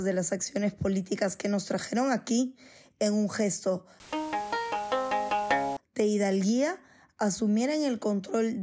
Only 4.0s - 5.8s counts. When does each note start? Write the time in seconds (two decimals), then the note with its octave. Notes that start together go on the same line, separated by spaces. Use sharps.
4.13 D#4
4.33 G#3
4.52 A#4
4.72 G#3
4.92 C4
5.11 G#3
5.31 G#3
5.51 C#3